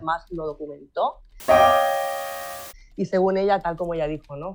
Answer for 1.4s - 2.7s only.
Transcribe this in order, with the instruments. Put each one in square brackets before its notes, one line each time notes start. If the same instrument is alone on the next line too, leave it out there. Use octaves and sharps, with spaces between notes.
[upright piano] C#5 D#5 F5 G5 D6